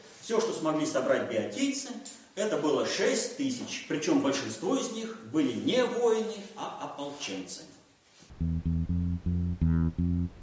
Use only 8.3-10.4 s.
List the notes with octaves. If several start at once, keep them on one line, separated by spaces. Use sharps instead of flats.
E2
E2
F2
F2
E2
F2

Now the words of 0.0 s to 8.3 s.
все, что смогли собрать биотийцы, это было 6 тысяч, причем большинство из них были не воины, а ополченцы.